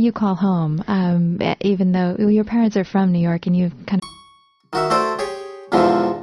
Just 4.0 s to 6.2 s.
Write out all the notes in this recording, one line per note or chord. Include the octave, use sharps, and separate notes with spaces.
C#6
D#3 F#4 E5
A3 F#4 A4 C5 D5
G4 G#4 C#5
E2 G#2 B2 D3 E3 F3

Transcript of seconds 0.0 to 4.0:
you call home, um, even though your parents are from New York and you've kind